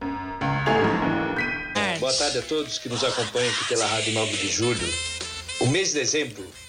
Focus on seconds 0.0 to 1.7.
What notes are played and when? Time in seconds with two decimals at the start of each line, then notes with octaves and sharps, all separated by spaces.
0.01 F#2
0.41 C#2 C#3
0.66 A1 A3 G#4 G#6 F7
0.82 G#2 F3 F#3
1.02 D#2 D3 E3 D4
1.36 G6 B6 D#7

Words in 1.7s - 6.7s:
Tarde. Boa tarde a todos que nos acompanham aqui pela Rádio 9 de Julho. O mês de dezembro